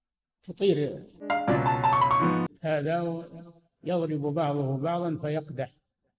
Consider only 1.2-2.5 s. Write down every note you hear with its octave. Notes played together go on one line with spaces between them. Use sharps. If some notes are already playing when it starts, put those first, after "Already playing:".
Already playing: G#3 D4
F5
C#2 B2 F#3 C#4 F4 D5
A5
A5
C#6
B5
C#6
G#2 F3 B3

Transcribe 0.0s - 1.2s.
تطير